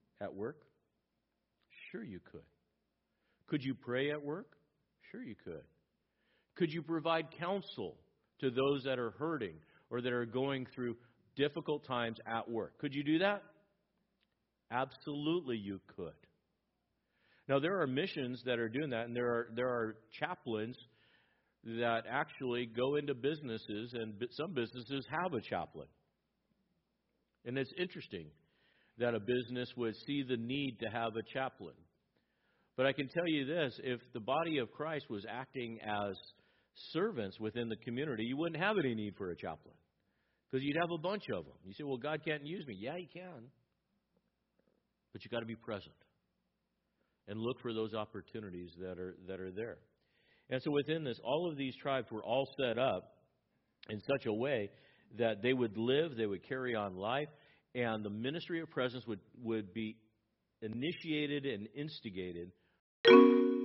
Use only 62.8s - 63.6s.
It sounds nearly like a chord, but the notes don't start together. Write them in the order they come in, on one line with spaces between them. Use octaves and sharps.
A#4 F#4 B3 C#4